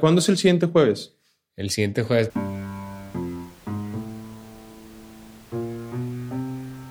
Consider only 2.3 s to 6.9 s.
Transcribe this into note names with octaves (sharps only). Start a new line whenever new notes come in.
G2
F2
G#2
A2
A#2
B2
C3